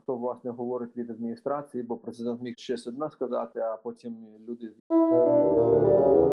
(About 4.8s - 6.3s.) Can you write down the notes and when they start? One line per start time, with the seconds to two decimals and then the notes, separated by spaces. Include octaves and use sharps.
4.91 E4
5.11 B2
5.26 D4
5.43 D#2
5.56 A#2
5.72 D2
5.84 G3
5.97 C#3
6.13 E2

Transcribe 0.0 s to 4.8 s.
То власне говорить від адміністрації, бо президент міг щось одне сказати, а потім люди з